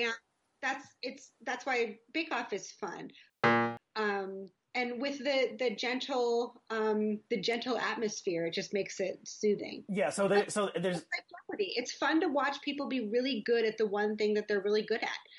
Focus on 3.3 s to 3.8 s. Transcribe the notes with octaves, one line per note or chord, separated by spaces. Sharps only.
A#2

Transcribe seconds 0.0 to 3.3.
And that's it's that's why Bake Off is fun.